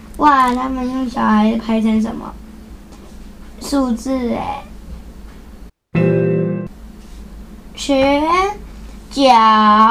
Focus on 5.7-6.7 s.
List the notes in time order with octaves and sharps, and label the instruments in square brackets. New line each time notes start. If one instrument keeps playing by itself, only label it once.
[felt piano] A#2 E7 [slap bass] E3 [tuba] G3 [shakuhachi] C5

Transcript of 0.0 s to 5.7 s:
哇！他们用小孩排成什么数字？哎，